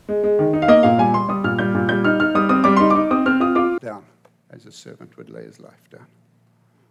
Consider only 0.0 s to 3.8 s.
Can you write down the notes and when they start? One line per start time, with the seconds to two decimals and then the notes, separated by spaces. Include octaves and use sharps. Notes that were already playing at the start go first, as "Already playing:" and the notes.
0.09 G#3
0.24 G#3
0.39 D#3
0.53 D#4
0.62 F5
0.68 A#3 D#5
0.83 A#2 F5
0.98 G3 G#5
1.13 G3 C6
1.29 G3 D#6
1.44 A#2 F6
1.59 G3 G6
1.75 A#2
1.89 G3 G6
2.04 D#4 F6
2.20 D#4 F6
2.35 G3 D#6
2.49 C4 D#6
2.64 G3 D6
2.77 D#4 C6
2.90 D#4 D6
3.11 C4 D#6
3.26 C4 F6
3.40 F4 D#6
3.55 F4 D6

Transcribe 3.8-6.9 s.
down as a servant would lay his life down.